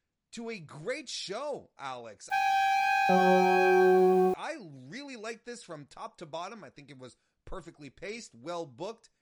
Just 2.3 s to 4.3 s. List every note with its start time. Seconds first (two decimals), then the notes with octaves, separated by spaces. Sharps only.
2.31 G5 G#5
3.09 F#3